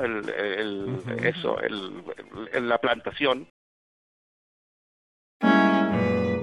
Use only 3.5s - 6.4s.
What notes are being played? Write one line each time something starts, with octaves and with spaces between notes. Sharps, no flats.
G#2 G3 A#3 C#4 E4
F#2 A#2 B4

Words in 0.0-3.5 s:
El, el- Eso, el, el- la plantación.